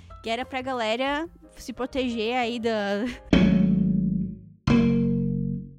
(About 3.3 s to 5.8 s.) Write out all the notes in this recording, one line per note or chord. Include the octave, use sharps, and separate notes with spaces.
G#1 F#3 A3 C#4
F#1 A#3